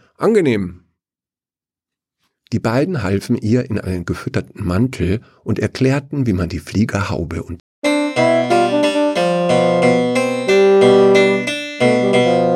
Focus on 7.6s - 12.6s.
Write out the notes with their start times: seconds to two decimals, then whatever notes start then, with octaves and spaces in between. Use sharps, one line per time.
7.84 C4 D4
8.16 B2 E4
8.50 G3 F4
8.72 D4
8.83 G3
8.95 D4
9.16 F3 G3
9.49 B2
9.82 B2
10.16 C4
10.48 G3 D4
10.81 B2
11.15 D4
11.47 D4
11.81 B2 A3
12.02 G3
12.13 B2
12.25 F3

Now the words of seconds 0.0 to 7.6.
Angenehm. Die beiden halfen ihr in einen gefütterten Mantel und erklärten, wie man die Fliegerhaube und